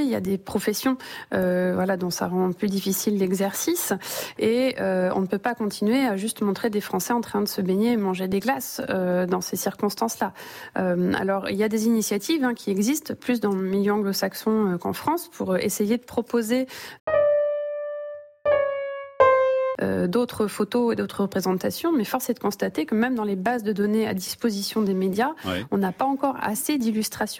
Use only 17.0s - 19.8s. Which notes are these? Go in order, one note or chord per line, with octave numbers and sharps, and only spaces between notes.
D#5
D5
D5
C#5
C5